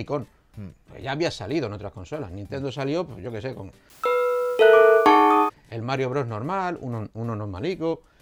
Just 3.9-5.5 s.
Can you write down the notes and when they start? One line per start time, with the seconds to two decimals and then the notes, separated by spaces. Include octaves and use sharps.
4.04 B4 E6
4.59 A4 A#4 E5 F#6
4.73 D6
5.06 D#4 G#4 F#5 A5 C#6 D6
5.31 D#6